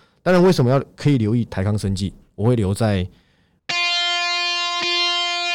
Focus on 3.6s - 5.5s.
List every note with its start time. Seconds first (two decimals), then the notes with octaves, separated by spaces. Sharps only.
3.71 F4
4.83 F4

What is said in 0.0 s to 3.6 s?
当然，为什么要可以留意台康生技？我会留在